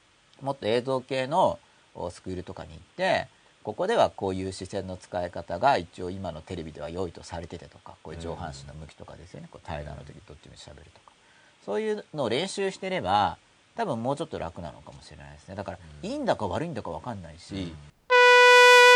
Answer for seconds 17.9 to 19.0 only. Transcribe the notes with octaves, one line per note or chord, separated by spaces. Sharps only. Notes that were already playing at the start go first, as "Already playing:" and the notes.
B4